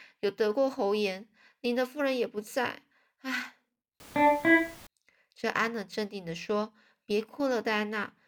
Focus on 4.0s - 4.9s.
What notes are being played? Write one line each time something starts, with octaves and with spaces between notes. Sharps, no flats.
D4
E4